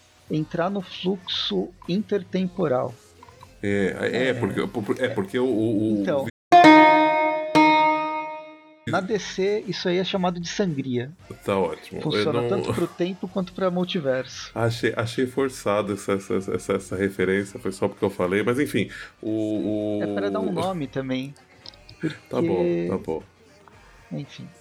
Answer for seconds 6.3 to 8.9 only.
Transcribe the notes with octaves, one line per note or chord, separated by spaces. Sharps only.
F4
D#4
D#4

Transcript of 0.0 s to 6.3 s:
entrar no fluxo intertemporal. É, é, é, porque, é porque o, o Então, o...